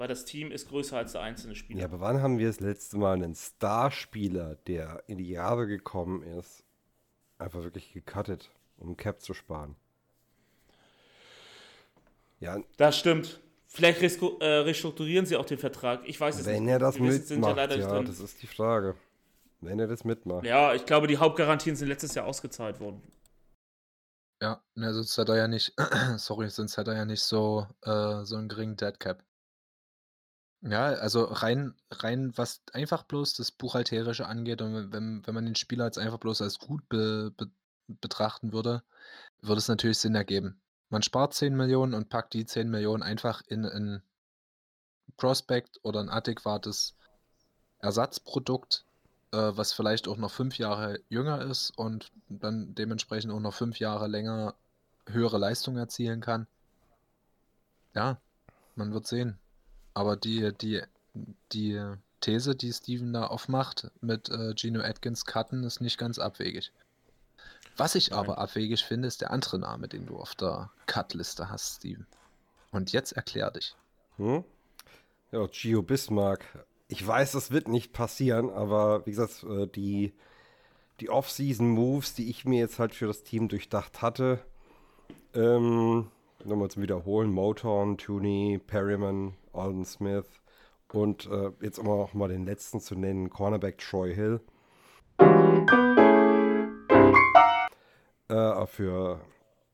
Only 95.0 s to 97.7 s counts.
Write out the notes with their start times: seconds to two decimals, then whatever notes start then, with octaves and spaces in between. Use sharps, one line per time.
95.19 E3 G3 G#3 C#4 F4 F#4
95.68 B3 D6 G6
95.97 A3 C#4 E4 G#4
96.90 C2 G2 E4 G#4 C5
97.13 C6 C#6 C7 C#7
97.35 F5 F#5 A#5 D6 E6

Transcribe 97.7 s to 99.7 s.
Äh, für